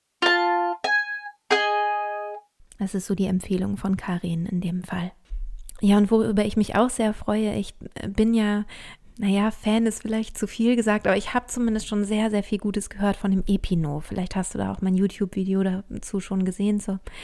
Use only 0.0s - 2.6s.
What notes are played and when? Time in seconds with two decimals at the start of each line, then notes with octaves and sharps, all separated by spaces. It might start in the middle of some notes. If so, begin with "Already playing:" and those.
0.22 F4 A5
0.84 G#5
1.51 G#4 D#5 G#5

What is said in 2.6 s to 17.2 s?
Das ist so die Empfehlung von Karin in dem Fall. Ja, und worüber ich mich auch sehr freue, ich äh, bin ja, naja, Fan ist vielleicht zu viel gesagt, aber ich habe zumindest schon sehr, sehr viel Gutes gehört von dem Epino. Vielleicht hast du da auch mein YouTube-Video dazu schon gesehen zum